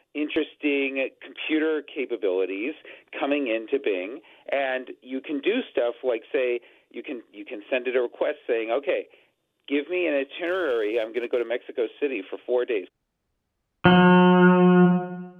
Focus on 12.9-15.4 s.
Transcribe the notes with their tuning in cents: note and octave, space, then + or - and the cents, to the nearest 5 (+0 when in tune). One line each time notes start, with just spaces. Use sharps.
F#3 -45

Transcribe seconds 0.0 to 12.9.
interesting computer capabilities coming into Bing, and you can do stuff like say you can you can send it a request saying, okay. Give me an itinerary. I'm going to go to Mexico City for four days.